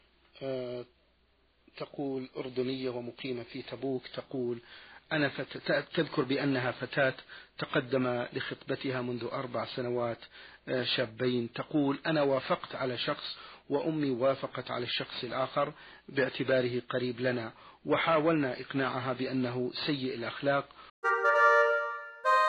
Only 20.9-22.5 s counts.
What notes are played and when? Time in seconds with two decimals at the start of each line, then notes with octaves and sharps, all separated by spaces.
21.04 G4 A#4
21.24 A#4 D5
21.34 A#4 D5
22.24 C5 D#5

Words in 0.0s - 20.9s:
أه تقول أردنية ومقيمة في تبوك تقول أنا فت... تذكر بأنها فتاة تقدم لخطبتها منذ أربع سنوات آه، شابين. تقول أنا وافقت على شخص وأمي وافقت على الشخص الآخر باعتباره قريب لنا وحاولنا إقناعها بأنه سيء الأخلاق